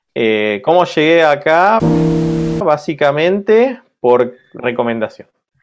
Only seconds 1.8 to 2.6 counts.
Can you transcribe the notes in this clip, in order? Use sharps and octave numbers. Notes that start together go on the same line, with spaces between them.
E3 A#3 D4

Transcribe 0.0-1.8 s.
Eh, ¿Cómo llegué acá?